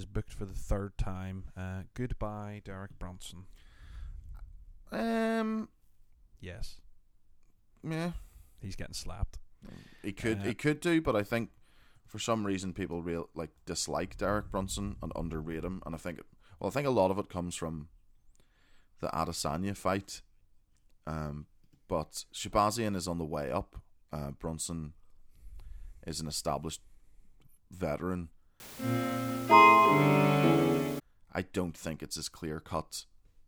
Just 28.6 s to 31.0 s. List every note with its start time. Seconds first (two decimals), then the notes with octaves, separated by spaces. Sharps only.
28.79 A#2 C4
29.49 A2 G#4 E5 A#5 C6
29.88 G2 D3 C#4
30.43 E2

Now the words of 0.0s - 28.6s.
is booked for the third time. Uh, goodbye, Derek Brunson. Um, Yes, yeah, he's getting slapped. he could Uh, he could do, but I think for some reason people real like dislike Derek Brunson and underrate him, and I think well, I think a lot of it comes from the Adesanya fight. Um, but Shahbazyan is on the way up. Uh, Brunson is an established veteran.